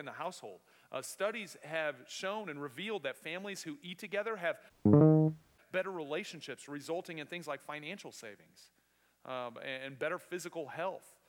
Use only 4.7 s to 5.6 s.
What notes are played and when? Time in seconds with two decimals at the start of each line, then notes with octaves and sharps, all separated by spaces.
4.85 G#2
4.93 D3
5.01 D#3